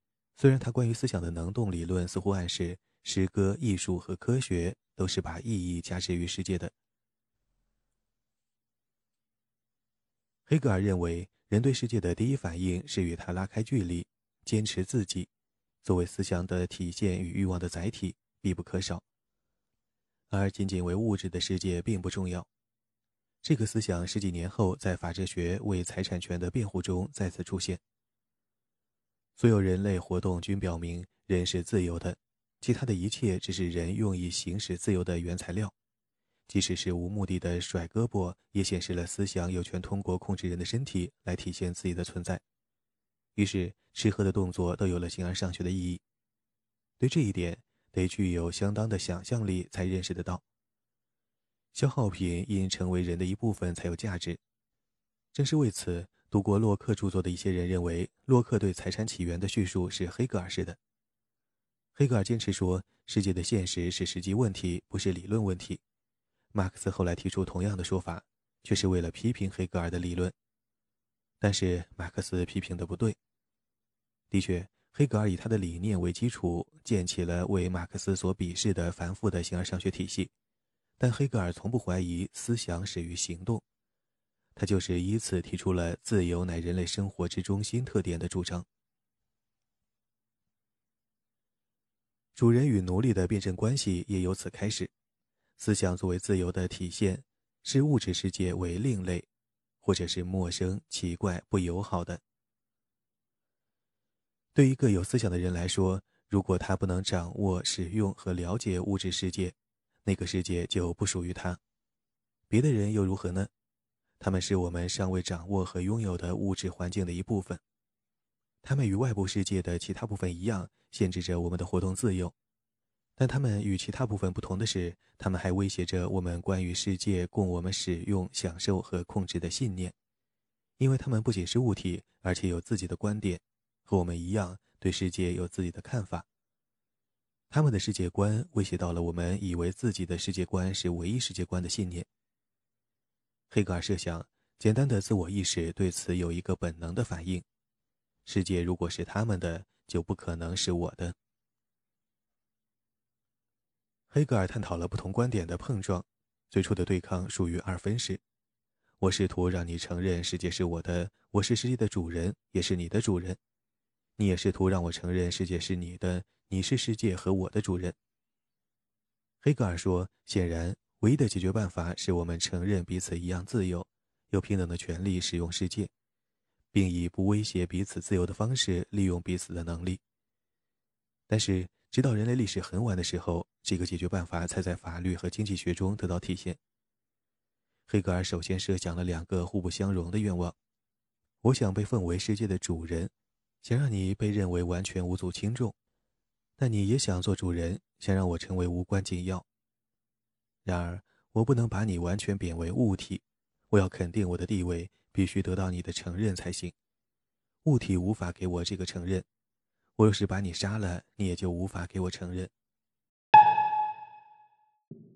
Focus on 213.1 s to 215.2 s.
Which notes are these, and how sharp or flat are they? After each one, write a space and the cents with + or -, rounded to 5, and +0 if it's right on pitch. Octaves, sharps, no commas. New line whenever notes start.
G#5 +40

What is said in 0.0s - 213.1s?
虽然他关于思想的能动理论似乎暗示诗歌、艺术和科学都是把意义加之于世界的。黑格尔认为。人对世界的第一反应是与他拉开距离，坚持自己，作为思想的体现与欲望的载体必不可少。而仅仅为物质的世界并不重要。这个思想十几年后在法哲学为财产权的辩护中再次出现。所有人类活动均表明人是自由的，其他的一切只是人用以行使自由的原材料。即使是无目的的甩胳膊，也显示了思想有权通过控制人的身体来体现自己的存在。于是，吃喝的动作都有了形而上学的意义。对这一点，得具有相当的想象力才认识得到。消耗品因成为人的一部分才有价值。正是为此，读过洛克著作的一些人认为，洛克对财产起源的叙述是黑格尔式的。黑格尔坚持说，世界的现实是实际问题，不是理论问题。马克思后来提出同样的说法，却是为了批评黑格尔的理论。但是马克思批评的不对。的确，黑格尔以他的理念为基础，建起了为马克思所鄙视的繁复的形而上学体系。但黑格尔从不怀疑思想始于行动，他就是以此提出了“自由乃人类生活之中心特点”的主张。主人与奴隶的辩证关系也由此开始。思想作为自由的体现，视物质世界为另类，或者是陌生、奇怪、不友好的。对一个有思想的人来说，如果他不能掌握、使用和了解物质世界，那个世界就不属于他。别的人又如何呢？他们是我们尚未掌握和拥有的物质环境的一部分，他们与外部世界的其他部分一样，限制着我们的活动自由。但他们与其他部分不同的是，他们还威胁着我们关于世界供我们使用、享受和控制的信念，因为他们不仅是物体，而且有自己的观点，和我们一样对世界有自己的看法。他们的世界观威胁到了我们以为自己的世界观是唯一世界观的信念。黑格尔设想，简单的自我意识对此有一个本能的反应：世界如果是他们的，就不可能是我的。黑格尔探讨了不同观点的碰撞，最初的对抗属于二分式。我试图让你承认世界是我的，我是世界的主人，也是你的主人。你也试图让我承认世界是你的，你是世界和我的主人。黑格尔说，显然，唯一的解决办法是我们承认彼此一样自由，有平等的权利使用世界，并以不威胁彼此自由的方式利用彼此的能力。但是。直到人类历史很晚的时候，这个解决办法才在法律和经济学中得到体现。黑格尔首先设想了两个互不相容的愿望：我想被奉为世界的主人，想让你被认为完全无足轻重；但你也想做主人，想让我成为无关紧要。然而，我不能把你完全贬为物体，我要肯定我的地位，必须得到你的承认才行。物体无法给我这个承认，我若是把你杀了，你也就无法给我承认。